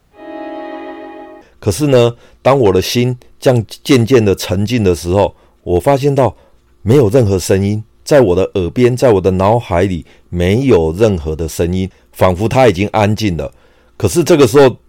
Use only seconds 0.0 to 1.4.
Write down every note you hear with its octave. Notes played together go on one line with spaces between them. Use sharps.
C#4 D#4 E4 F#4 G#4 D#5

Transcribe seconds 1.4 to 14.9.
可是呢，当我的心这样渐渐的沉静的时候，我发现到没有任何声音在我的耳边，在我的脑海里没有任何的声音，仿佛它已经安静了。可是这个时候。